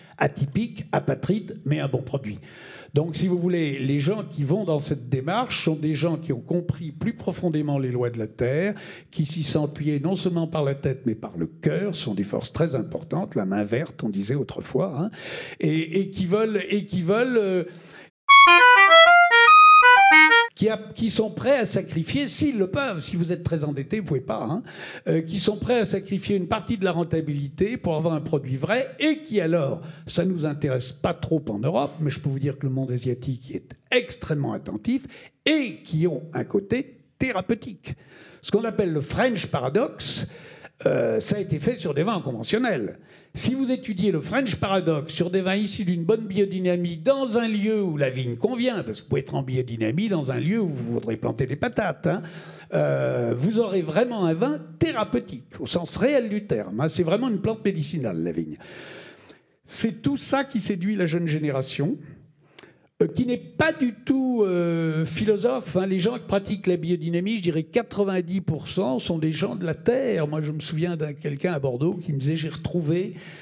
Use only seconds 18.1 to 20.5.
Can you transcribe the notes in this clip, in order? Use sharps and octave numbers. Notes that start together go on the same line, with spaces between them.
C#6
F4
B4
G4
E5
F5
A#4
D#6
B4
G5
D#4
A#4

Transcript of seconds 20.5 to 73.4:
qui, sont prêts à sacrifier, s'ils le peuvent, si vous êtes très endetté, vous pouvez pas, hein, euh, qui sont prêts à sacrifier une partie de la rentabilité pour avoir un produit vrai et qui alors, ça nous intéresse pas trop en Europe, mais je peux vous dire que le monde asiatique est extrêmement attentif et qui ont un côté thérapeutique. Ce qu'on appelle le French paradoxe, euh, ça a été fait sur des vins conventionnels. Si vous étudiez le French Paradox sur des vins issus d'une bonne biodynamie dans un lieu où la vigne convient, parce que vous pouvez être en biodynamie dans un lieu où vous voudrez planter des patates, hein, euh, vous aurez vraiment un vin thérapeutique, au sens réel du terme. Hein. C'est vraiment une plante médicinale, la vigne. C'est tout ça qui séduit la jeune génération. Euh, qui n'est pas du tout euh, philosophe. Hein. Les gens qui pratiquent la biodynamie, je dirais 90% sont des gens de la terre. Moi, je me souviens d'un quelqu'un à Bordeaux qui me disait j'ai retrouvé